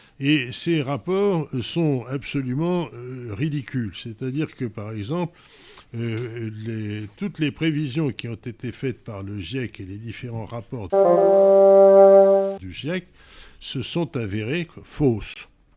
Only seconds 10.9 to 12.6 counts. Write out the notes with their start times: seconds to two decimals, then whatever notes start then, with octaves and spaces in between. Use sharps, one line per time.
10.92 G3
11.04 F3
11.17 G3